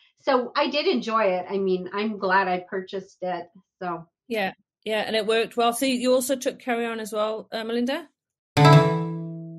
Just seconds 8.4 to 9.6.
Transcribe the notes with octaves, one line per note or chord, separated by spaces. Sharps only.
D3
E4
E3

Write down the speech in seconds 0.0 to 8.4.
So I did enjoy it. I mean, I'm glad I purchased it. So Yeah. Yeah, and it worked well. So you also took carry on as well, uh, Melinda.